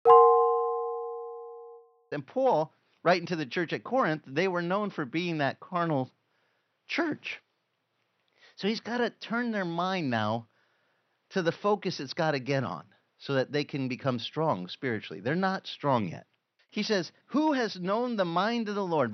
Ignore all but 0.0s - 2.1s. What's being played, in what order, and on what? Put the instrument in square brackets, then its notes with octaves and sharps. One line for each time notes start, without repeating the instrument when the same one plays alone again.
[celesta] A#4 F#5 G#5 C6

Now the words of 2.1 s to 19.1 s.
And Paul, writing to the church at Corinth, they were known for being that carnal church. So he's got to turn their mind now to the focus it's got to get on so that they can become strong spiritually. They're not strong yet. He says, Who has known the mind of the Lord?